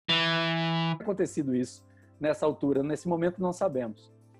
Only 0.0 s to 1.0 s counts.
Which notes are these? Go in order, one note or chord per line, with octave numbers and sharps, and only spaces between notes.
E3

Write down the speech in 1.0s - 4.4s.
acontecido isso nessa altura. Nesse momento não sabemos